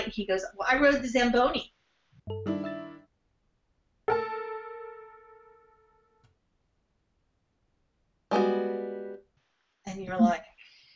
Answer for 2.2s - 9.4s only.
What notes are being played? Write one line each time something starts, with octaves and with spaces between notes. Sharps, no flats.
G2 A4
D#3 G3 D4 E4
E5 E6 A6
A4 A#4 A5
G3 G#3 B3 F#4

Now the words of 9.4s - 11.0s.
And you're like,